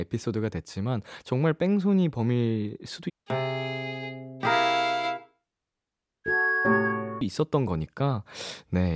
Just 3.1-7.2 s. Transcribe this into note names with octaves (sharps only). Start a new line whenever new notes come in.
C3 G#4
E4 G4 G#4 A#4 F5
F#4 A4 G#6
A2 C3 C#5